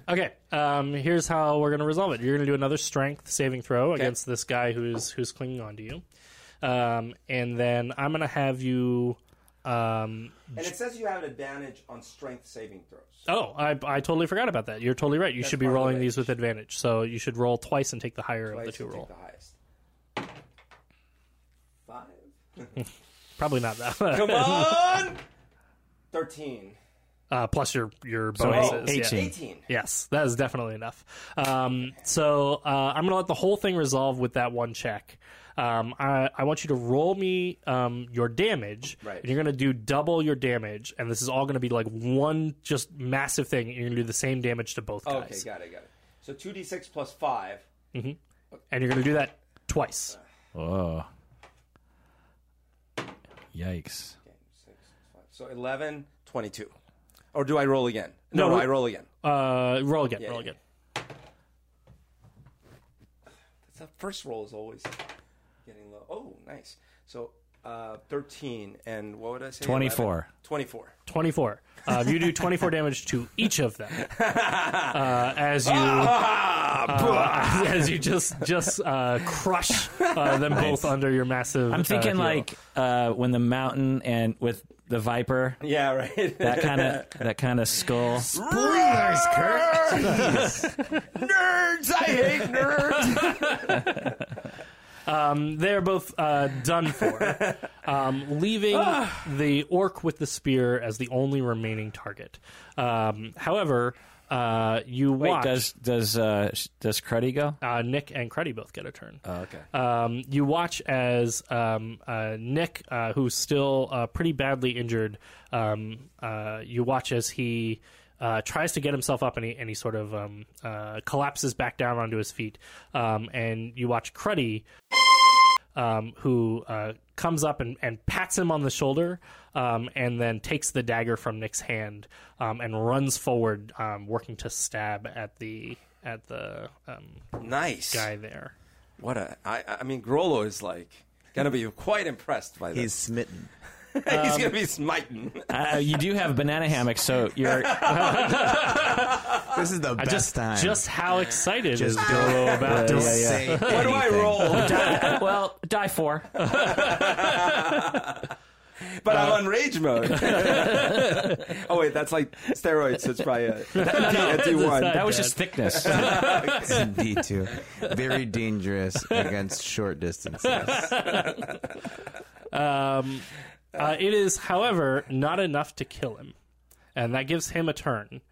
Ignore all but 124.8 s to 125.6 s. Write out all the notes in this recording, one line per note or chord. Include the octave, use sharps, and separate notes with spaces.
C6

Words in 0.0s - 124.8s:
Okay, um, here's how we're going to resolve it. You're going to do another strength saving throw against this guy who's who's clinging on to you, um, and then I'm going to have you. Um, And it says you have an advantage on strength saving throws. oh, I, I totally forgot about that. You're totally right. You That's should be part of the rolling these with advantage. So you should roll twice and take the higher of the two you take roll. the highest. Five. Probably not that. Come on. Thirteen. uh, plus your your So bonuses. yeah. 18. Eighteen. Yes, that is definitely enough. Um, so uh, I'm going to let the whole thing resolve with that one check. Um, I, I want you to roll me um, your damage. Right. And you're going to do double your damage, and this is all going to be like one just massive thing. And you're going to do the same damage to both Okay, guys, got it, got it. So two d six plus five. Mhm. and you're going to do that twice. Oh. Yikes. Okay, six plus five. So 11, 22. Or do I roll again? No, No, no, I roll again. Uh, roll again. Yeah, roll yeah. again. The first roll is always getting low. Oh, nice. So uh, 13 and what would I say? 24. 11? 24. 24. Uh, you do 24 damage to each of them uh, as you uh, as you just just uh, crush uh, them both under your massive. I'm thinking uh, like uh, when the mountain and with the viper, Yeah, right. that kind of that kind of skull. Spoilers, Kirk. nerds! I hate nerds! they're both uh, done for, um, leaving the orc with the spear as the only remaining target. Um, however, uh, you Wait, watch. does does uh, sh- does Cruddy go? uh, Nick and Cruddy both get a turn. Oh, okay. um, you watch as um, uh, Nick, uh, who's still uh, pretty badly injured, um, uh, you watch as he uh, tries to get himself up and he, and he sort of um, uh, collapses back down onto his feet. Um, and you watch Cruddy,